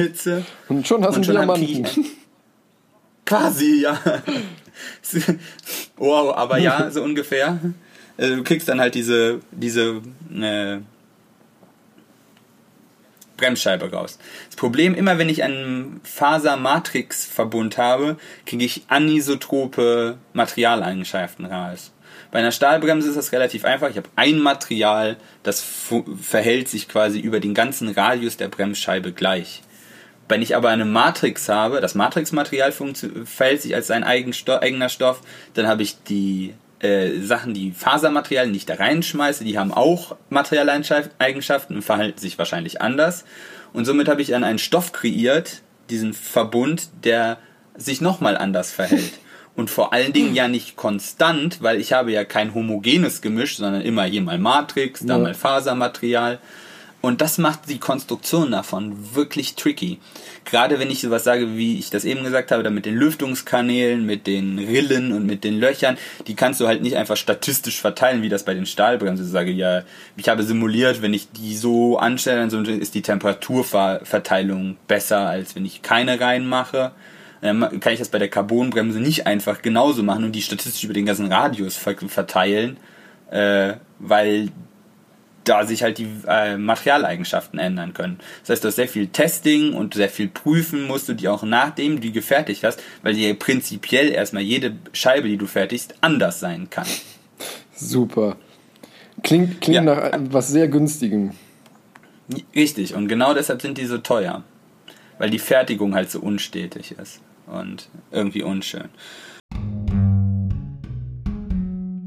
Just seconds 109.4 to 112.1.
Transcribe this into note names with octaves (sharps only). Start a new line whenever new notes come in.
F1 G#2
G2 G3
C#3
B1
G#3
F#3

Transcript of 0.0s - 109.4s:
Hitze. Und schon hast du einen Diamanten. Quasi, ja. wow, aber ja, so ungefähr. Äh, Du kriegst dann halt diese, diese äh, Bremsscheibe raus. Das Problem, immer wenn ich einen Faser-Matrix-Verbund habe, kriege ich anisotrope Materialeigenschaften raus. Bei einer Stahlbremse ist das relativ einfach. Ich habe ein Material, das verhält sich quasi über den ganzen Radius der Bremsscheibe gleich. Wenn ich aber eine Matrix habe, das Matrixmaterial verhält sich als ein eigen Sto eigener Stoff, dann habe ich die äh, Sachen, die Fasermaterialien, die ich da reinschmeiße, die haben auch Materialeigenschaften und verhalten sich wahrscheinlich anders. Und somit habe ich dann einen Stoff kreiert, diesen Verbund, der sich nochmal anders verhält. Und vor allen Dingen ja nicht konstant, weil ich habe ja kein homogenes Gemisch, sondern immer hier mal Matrix, da Ja. mal Fasermaterial. Und das macht die Konstruktion davon wirklich tricky. Gerade wenn ich sowas sage, wie ich das eben gesagt habe, da mit den Lüftungskanälen, mit den Rillen und mit den Löchern, die kannst du halt nicht einfach statistisch verteilen, wie das bei den Stahlbremsen. Ich sage, ja, ich habe simuliert, wenn ich die so anstelle, dann ist die Temperaturverteilung besser, als wenn ich keine reinmache. Dann kann ich das bei der Carbonbremse nicht einfach genauso machen und die statistisch über den ganzen Radius ver verteilen, äh, weil da sich halt die äh, Materialeigenschaften ändern können. Das heißt, du hast sehr viel Testing und sehr viel prüfen musst du die auch nachdem du die gefertigt hast, weil die ja prinzipiell erstmal jede Scheibe, die du fertigst, anders sein kann. Super. Klingt, klingt Ja. nach was sehr günstigem. Richtig, und genau deshalb sind die so teuer. Weil die Fertigung halt so unstetig ist und irgendwie unschön.